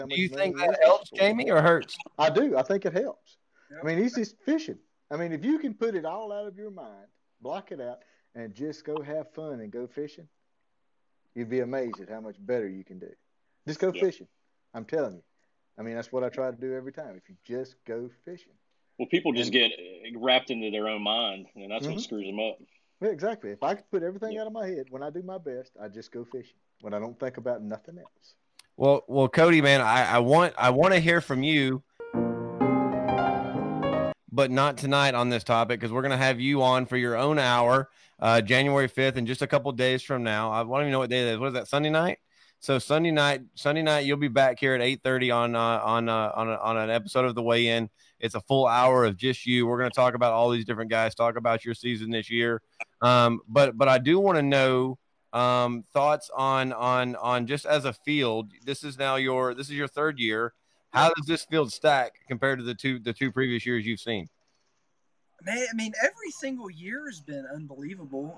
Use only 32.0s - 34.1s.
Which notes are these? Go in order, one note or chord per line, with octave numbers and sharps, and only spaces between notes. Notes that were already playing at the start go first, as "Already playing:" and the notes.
Already playing: A#4
A#2 F3 A#3
C3 G3 C4 G#4
D#5
C3 G3 C4 G5
F5
G5
D#3 G#3 C4
C#5
D#5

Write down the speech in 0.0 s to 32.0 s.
much. Do you think that helps, Jamie, or hurts? I do. I think it helps. Yep. I mean, he's just fishing. I mean, if you can put it all out of your mind, block it out, and just go have fun and go fishing, you'd be amazed at how much better you can do. Just go Yep. fishing. I'm telling you. I mean, that's what I try to do every time. If you just go fishing. Well, people just get uh, wrapped into their own mind, and that's Mhm. what screws them up. Yeah, exactly. If I could put everything Yeah. out of my head when I do my best, I just go fishing when I don't think about nothing else. Well, well, Cody, man, I, I want I want to hear from you,